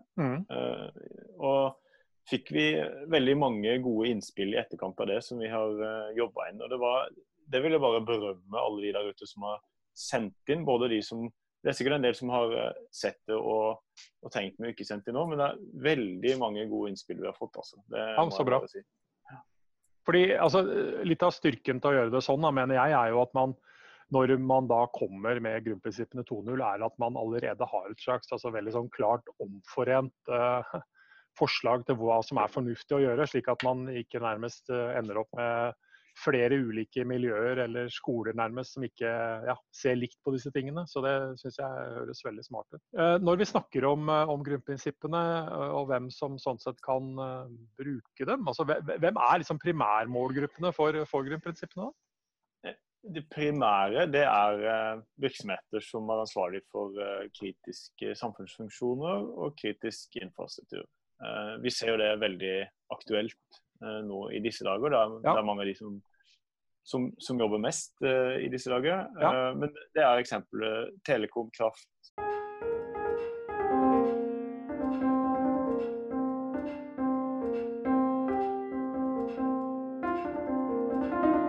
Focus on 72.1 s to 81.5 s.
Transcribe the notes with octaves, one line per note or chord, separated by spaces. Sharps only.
G#4
A#4
A#4
G#4
A#4
G#4
G4
C4
C4
A#3
D4
C4
C4
C4
C4
D4
C4
A#3
C4
D4
C4
A#3
C4
G4
C4
C4
A#3
C4
F4
D4
D4
C4
A#3
C4
D4
F4
D#4
D4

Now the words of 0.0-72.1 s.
Mm. Og fikk vi veldig mange gode innspill i etterkant av det som vi har uh, jobba inn. Og det, var, det vil jeg bare berømme alle de der ute som har sendt inn. Både de som Det er sikkert en del som har uh, sett det og, og tenkt men ikke sendt inn nå, men det er veldig mange gode innspill vi har fått. Altså. Det Ja, så bra. si. Fordi altså, Litt av styrken til å gjøre det sånn, da, mener jeg, er jo at man når man da kommer med grunnprinsippene 2.0, er at man allerede har et slags altså veldig sånn klart omforent eh, forslag til hva som er fornuftig å gjøre, slik at man ikke nærmest eh, ender opp med flere ulike miljøer eller skoler nærmest som ikke ja, ser likt på disse tingene. Så det syns jeg høres veldig smart ut. Eh, Når vi snakker om, eh, om grunnprinsippene og hvem som sånn sett kan bruke dem, altså hvem er liksom primærmålgruppene for, for grunnprinsippene? da? Det primære det er virksomheter som er ansvarlig for kritiske samfunnsfunksjoner og kritisk infrastruktur. Eh, vi ser jo det veldig aktuelt eh, nå i disse dager. Det er, Ja. det er mange av de som, som, som jobber mest eh, i disse dager. Ja. Men det er eksempelet telekom, kraft,